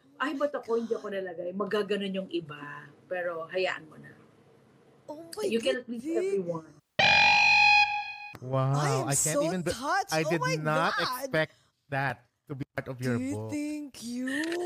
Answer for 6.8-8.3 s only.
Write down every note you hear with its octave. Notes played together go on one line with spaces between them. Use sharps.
G5 G#5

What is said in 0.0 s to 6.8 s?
ay, ba't ako hindi ako nalagay? Magaganon yung iba. Pero, hayaan mo na. Oh my you God! cannot please te. everyone.